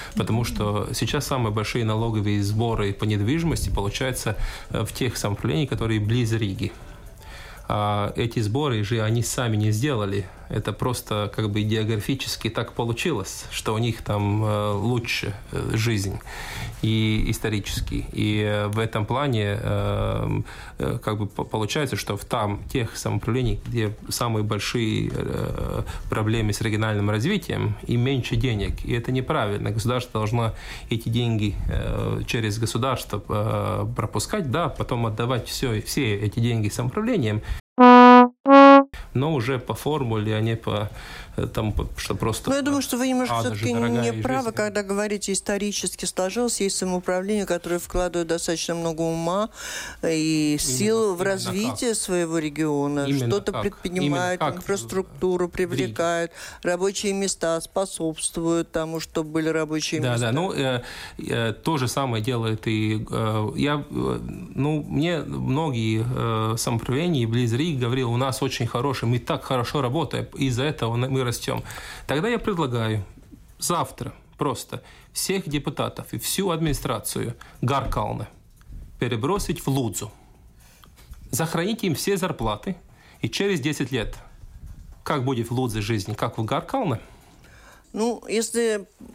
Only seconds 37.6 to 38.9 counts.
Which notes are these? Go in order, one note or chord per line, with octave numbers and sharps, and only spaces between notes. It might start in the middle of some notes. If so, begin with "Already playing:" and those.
B3
C#4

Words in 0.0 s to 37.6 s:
Потому что сейчас самые большие налоговые сборы по недвижимости получаются э, в тех самоуправлениях, которые близ Риги. А эти сборы же они сами не сделали. Это просто как бы географически так получилось, что у них там э, лучше э, жизнь и исторически. И э, в этом плане как бы получается, что в там тех самоуправлениях, где самые большие проблемы с региональным развитием, и меньше денег. И это неправильно. Государство должно эти деньги через государство пропускать, да, потом отдавать все, все эти деньги самоуправлениям,